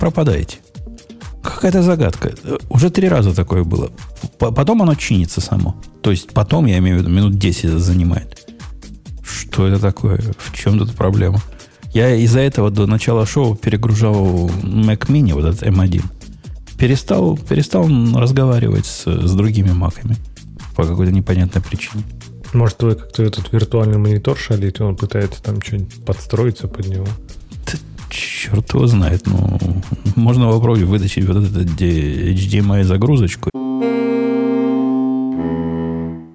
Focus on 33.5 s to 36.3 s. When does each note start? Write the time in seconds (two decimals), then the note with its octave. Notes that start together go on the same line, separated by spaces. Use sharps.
33.54 C3
33.81 A#3
35.35 E2